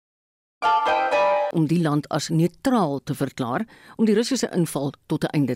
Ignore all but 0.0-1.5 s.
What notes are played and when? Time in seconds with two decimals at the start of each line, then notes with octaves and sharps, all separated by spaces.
0.62 A4 F5 D6
0.85 E4 C5 D#5 G5
1.11 D5 G#5 A#5 B5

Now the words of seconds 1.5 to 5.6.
om die land as neutraal te verklaar om die Russiese inval tot 'n einde